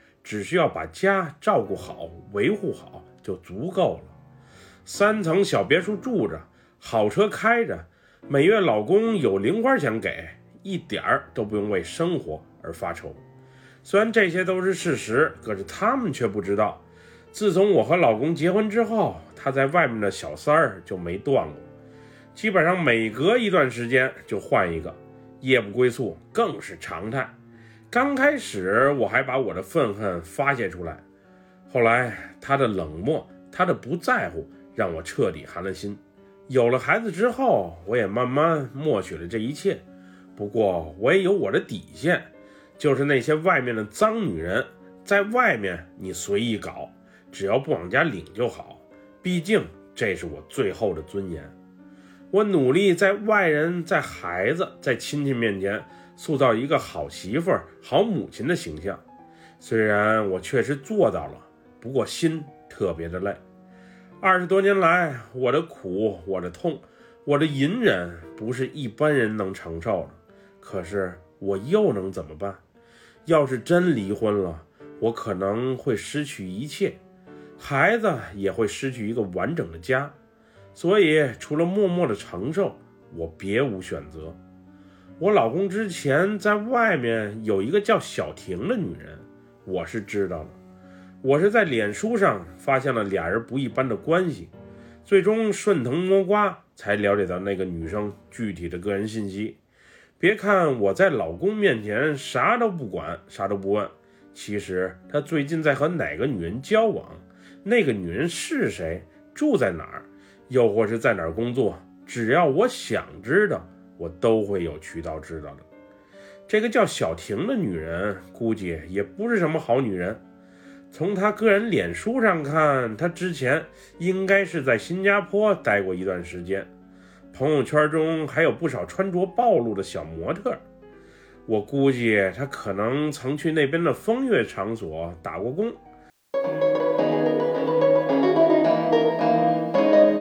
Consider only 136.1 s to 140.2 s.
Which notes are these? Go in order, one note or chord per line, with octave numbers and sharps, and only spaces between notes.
C#5
D#3 F#3
C#5
C#5
B4
D#3 F#3 B3 D#4 G#4
G#4
A#4
B4
D#3 F#3 C#4 A#4
B4
C#5
B4
D#3 F#3 C#4 G#4
F#4
E4
D#4
E3 A#3 D#4 E4
A#4
E3 A#3 D#4
G#3 D#4 C#5
D#5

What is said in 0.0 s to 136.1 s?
只需要把家照顾好、维护好就足够了。三层小别墅住着，好车开着，每月老公有零花钱给，一点儿都不用为生活而发愁。虽然这些都是事实，可是他们却不知道，自从我和老公结婚之后，他在外面的小三儿就没断过，基本上每隔一段时间就换一个，夜不归宿更是常态。刚开始我还把我的愤恨发泄出来，后来他的冷漠，他的不在乎。让我彻底寒了心。有了孩子之后，我也慢慢默许了这一切。不过，我也有我的底线，就是那些外面的脏女人，在外面你随意搞，只要不往家领就好。毕竟这是我最后的尊严。我努力在外人、在孩子、在亲戚面前塑造一个好媳妇、好母亲的形象。虽然我确实做到了，不过心特别的累。二十多年来，我的苦，我的痛，我的隐忍，不是一般人能承受的。可是我又能怎么办？要是真离婚了，我可能会失去一切，孩子也会失去一个完整的家。所以，除了默默的承受，我别无选择。我老公之前在外面有一个叫小婷的女人，我是知道的。我是在脸书上发现了俩人不一般的关系，最终顺藤摸瓜才了解到那个女生具体的个人信息。别看我在老公面前啥都不管，啥都不问，其实他最近在和哪个女人交往，那个女人是谁，住在哪儿，又或是在哪儿工作，只要我想知道，我都会有渠道知道的。这个叫小婷的女人，估计也不是什么好女人。从他个人脸书上看，他之前应该是在新加坡待过一段时间，朋友圈中还有不少穿着暴露的小模特。我估计他可能曾去那边的风月场所打过工，